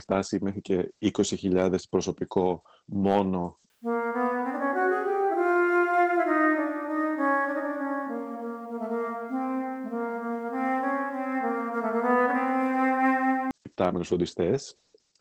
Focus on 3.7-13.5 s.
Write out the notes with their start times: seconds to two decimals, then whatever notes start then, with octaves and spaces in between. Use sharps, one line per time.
3.83 A#3
4.13 B3
4.44 C4
4.53 D4
4.59 C#4
4.74 F#4
4.90 G#4
5.05 G4
5.30 E4
5.35 F4
6.18 E4
6.26 D#4
6.57 D4
6.87 D#4
7.17 C#4
7.47 D4
7.54 D#4
7.63 D4
7.78 C#4
8.08 A#3
8.39 A#3
8.69 A#3
8.79 A3
8.89 A#3
9.29 C4
9.83 A3
9.90 A#3
10.21 A#3
10.51 C4
10.81 C#4
11.12 C4
11.42 A#3
11.73 A#3
11.82 A3
11.92 A#3
12.02 B3
12.28 C#4
12.33 C4